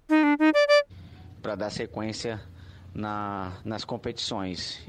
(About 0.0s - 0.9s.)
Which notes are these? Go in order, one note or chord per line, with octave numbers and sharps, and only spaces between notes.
D#4
D4
D#4
D5
D5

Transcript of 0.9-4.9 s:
para dar sequência na, nas competições.